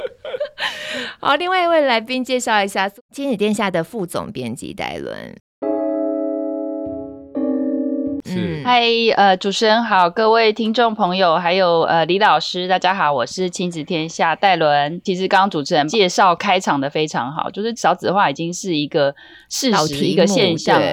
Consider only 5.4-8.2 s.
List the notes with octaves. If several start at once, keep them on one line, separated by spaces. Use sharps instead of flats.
C#4 D#4 G#4 C#5 E5 G#5
C4 C#4 D#4 A#4 C#5 D5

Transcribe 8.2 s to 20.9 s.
嗯，嗨，呃，主持人好，各位听众朋友，还有呃李老师，大家好，我是亲子天下戴伦。其实刚刚主持人介绍开场的非常好，就是少子化已经是一个事实，一个现象。